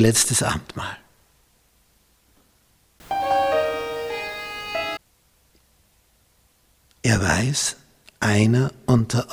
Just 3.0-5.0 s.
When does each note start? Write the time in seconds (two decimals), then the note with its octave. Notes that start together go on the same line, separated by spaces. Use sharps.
3.11 G5
3.22 C#5
3.31 G5
3.52 A#4 D#5
4.13 G#4
4.75 E5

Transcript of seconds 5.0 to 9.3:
Er weiß, einer unter